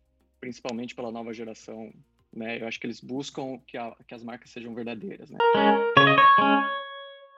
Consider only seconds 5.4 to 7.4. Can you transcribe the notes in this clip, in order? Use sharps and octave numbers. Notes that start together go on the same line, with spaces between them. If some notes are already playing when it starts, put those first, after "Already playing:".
Already playing: A#4
G#3 C#4
C#3 C#5
D#5
C#5
G#3 C#4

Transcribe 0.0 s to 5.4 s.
principalmente pela nova geração, né, eu acho que eles buscam que, a, que as marcas sejam verdadeiras, né?